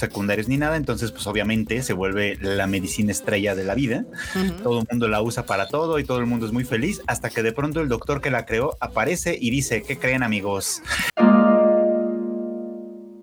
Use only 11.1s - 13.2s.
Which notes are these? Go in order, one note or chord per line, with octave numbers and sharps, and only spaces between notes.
G#3 A#3 F4 D5 D#5 F5